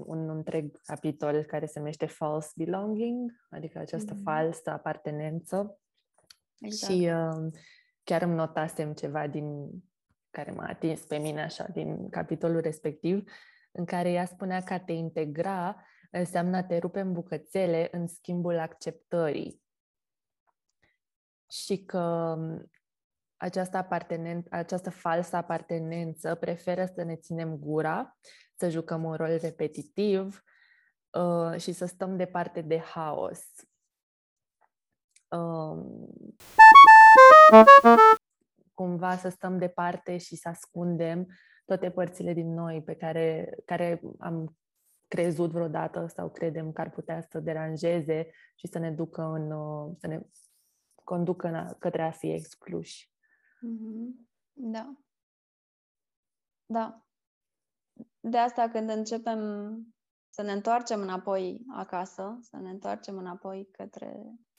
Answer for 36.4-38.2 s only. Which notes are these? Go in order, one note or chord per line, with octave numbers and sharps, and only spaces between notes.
A5
C#6
A5
C5
D#5
A3
C#5
A#3
A4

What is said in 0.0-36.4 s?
un întreg capitol care se numește False Belonging, adică această mm-hmm. falsă apartenență. Exact. Și uh, chiar îmi notasem ceva din care m-a atins pe mine așa din capitolul respectiv, în care ea spunea că a te integra înseamnă a te rupe în bucățele în schimbul acceptării. Și că această, apartenen- această falsă apartenență preferă să ne ținem gura, să jucăm un rol repetitiv uh, și să stăm departe de haos. Uh,